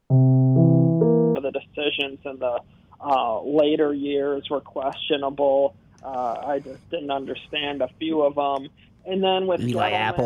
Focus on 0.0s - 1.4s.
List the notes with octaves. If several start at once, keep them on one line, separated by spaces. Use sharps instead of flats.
C3
E3
A#3